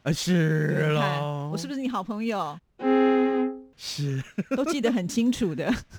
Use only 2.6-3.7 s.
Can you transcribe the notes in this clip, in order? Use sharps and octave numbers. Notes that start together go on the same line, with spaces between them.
C4 G#4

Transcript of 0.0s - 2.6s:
啊，是喽。我是不是你好朋友？